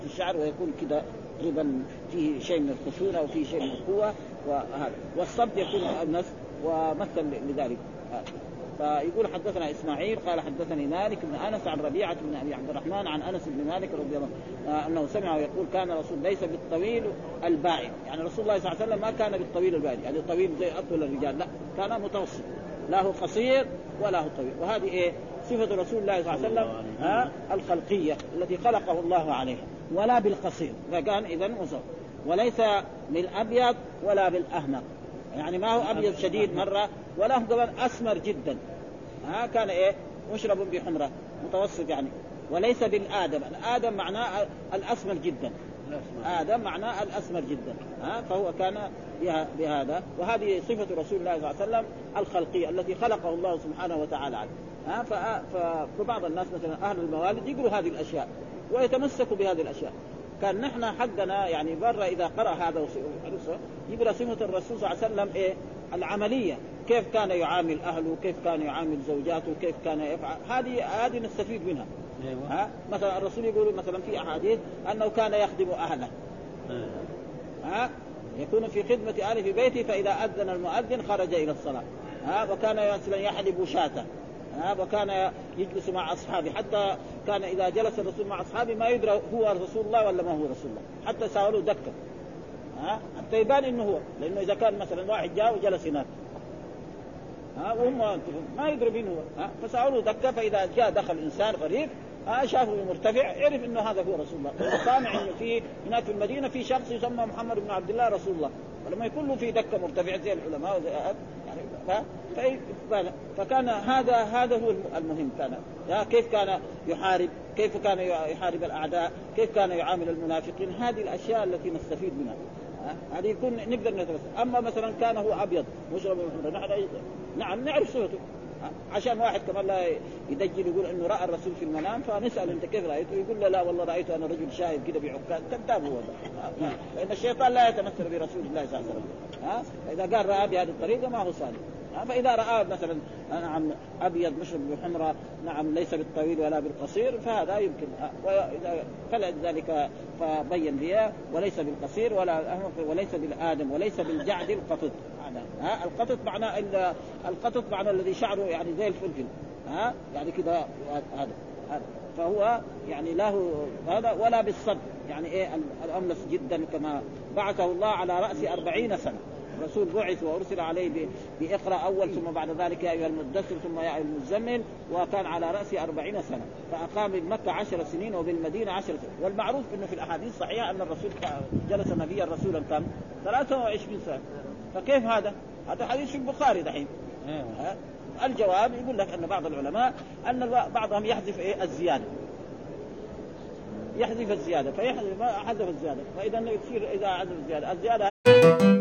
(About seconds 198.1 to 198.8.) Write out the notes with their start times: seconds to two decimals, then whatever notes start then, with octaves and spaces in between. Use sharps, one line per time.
198.26 B2 B4
198.42 E3
198.60 G3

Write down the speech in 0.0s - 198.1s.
الشعر ويكون كذا تقريبا فيه شيء من الخشونة وفيه شيء من القوة وهذا. والصبت يكون النفس ومثل لذلك فيقول حدثنا إسماعيل قال حدثني مالك بن أنس عن ربيعة بن أبي عبد الرحمن عن أنس بن مالك رضي الله عنه آه أنه سمعه يقول كان رسول ليس بالطويل البائن يعني رسول الله صلى الله عليه وسلم ما كان بالطويل البائن يعني طويل زي أطول الرجال لا كان متوسط. لا هو قصير ولا هو طويل. وهذه إيه؟ صفة رسول الله صلى الله عليه وسلم ها آه الخلقية التي خلقه الله عليها. ولا بالقصير. فكان اذا وسط وليس بالأبيض ولا بالأحمر. يعني ما هو أبيض شديد مرة ولا هو كمان أسمر جدا. ها كان إيه؟ مشرب بحمرة متوسط يعني. وليس بالآدم. الآدم معناه الأسمر جدا. آدم معناه الأسمر جدا. ها فهو كان بهذا. وهذه صفة رسول الله صلى الله عليه وسلم الخلقية التي خلقه الله سبحانه وتعالى عنه ها فبعض الناس مثلا أهل الموالد يقروا هذه الأشياء ويتمسكوا بهذه الأشياء. كان نحن حقنا يعني برا إذا قرأ هذا يقرأ صفة الرسول صلى الله عليه وسلم إيه؟ العملية. كيف كان يعامل أهله؟ كيف كان يعامل زوجاته؟ كيف كان يفعل؟ هذه هذه نستفيد منها. أيوة. ها؟ مثلا الرسول يقول مثلا في أحاديث أنه كان يخدم أهله. أيوة. ها؟ يكون في خدمة أهله في بيته فإذا أذن المؤذن خرج إلى الصلاة. ها؟ وكان مثلا يحلب شاة. ها؟ وكان يجلس مع أصحابه. حتى كان إذا جلس الرسول مع أصحابه ما يدرى هو رسول الله ولا ما هو رسول الله. حتى سألوا دكة ها؟ حتى يبان إنه هو. لأنه إذا كان مثلا واحد جاء وجلس هناك. ها وهم ما يدري مين هو ها فسألوا دكه فإذا جاء دخل إنسان غريب شافه مرتفع عرف إنه هذا هو رسول الله. سامع انه في هناك في المدينة في شخص يسمى محمد بن عبد الله رسول الله. ولما يكون له في دكة مرتفع زي العلماء وزي يعني فكان هذا هذا هو المهم كان كيف كان يحارب كيف كان يحارب الأعداء كيف كان يعامل المنافقين هذه الأشياء التي نستفيد منها. هذه يكون نقدر نتمثل أما مثلا كان هو أبيض مشرب نحن نعم نعرف صورته عشان واحد كمان لا يدجل يقول إنه رأى الرسول في المنام فنسأل أنت كيف رأيته؟ يقول له لا والله رايته أنا رجل شاهد كذا بعكاز كذاب هو. لأن الشيطان لا يتمثل برسول الله صلى الله عليه وسلم. ها؟ فاذا قال رأى بهذه الطريقة ما هو صالح فاذا رأى مثلا نعم أبيض مشرب بحمرة نعم ليس بالطويل ولا بالقصير فهذا يمكن. واذا فلذلك فبين بها وليس بالقصير ولا وليس بالآدم وليس بالجعد القطط. ها القطط معناه القطط معناه الذي شعره يعني زي الفلفل ها يعني كذا هذا هذا. فهو يعني له هذا ولا بالصد يعني إيه الأملس جدا كما بعثه الله على رأس أربعين سنة. الرسول بعث وأرسل عليه بإقرأ أول ثم بعد ذلك يا أيها المدثر ثم يا أيها المزمل وكان على راس أربعين سنة. فأقام بمكه عشر سنين وبالمدينه عشر سنين. والمعروف إنه في الأحاديث الصحيحه أن الرسول جلس نبيا رسولا كم؟ 23 سنة. فكيف هذا؟ هذا حديث في البخاري دحين. أيوه. الجواب يقول لك أن بعض العلماء أن بعضهم يحذف إيه؟ الزيادة. يحذف الزيادة فيحذف حذف الزيادة فإذا يصير إذا حذف الزيادة. الزيادة